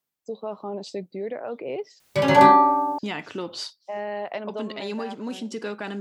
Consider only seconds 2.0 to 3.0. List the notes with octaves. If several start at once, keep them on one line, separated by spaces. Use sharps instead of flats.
G3
C#4
F#3
D4
G4